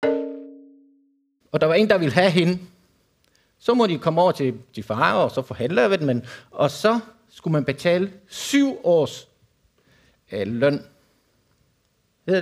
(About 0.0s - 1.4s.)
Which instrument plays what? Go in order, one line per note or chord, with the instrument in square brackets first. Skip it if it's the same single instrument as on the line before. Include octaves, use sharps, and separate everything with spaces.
[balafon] C#4 A4 A#4 D5 D#5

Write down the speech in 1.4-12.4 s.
og der var en, der ville have hende, så må de komme over til, til far, og så forhandle ved men, og så skulle man betale syv års øh, løn. Ved